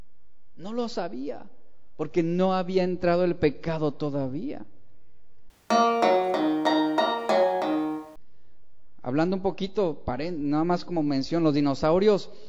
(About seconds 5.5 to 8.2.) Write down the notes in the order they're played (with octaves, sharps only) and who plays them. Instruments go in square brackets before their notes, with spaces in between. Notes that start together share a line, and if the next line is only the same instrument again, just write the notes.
[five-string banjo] A#3
F#3
D#3
D#3 A#5
A#3 A#5
F#3 G#5
D#3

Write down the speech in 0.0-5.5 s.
No lo sabía porque no había entrado el pecado todavía.